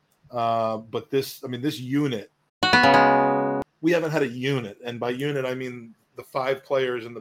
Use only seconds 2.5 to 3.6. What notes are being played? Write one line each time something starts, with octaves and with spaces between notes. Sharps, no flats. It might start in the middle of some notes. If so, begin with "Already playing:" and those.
F#4
B3
C#3
G#3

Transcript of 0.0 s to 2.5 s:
Uh, but this, I mean, this unit,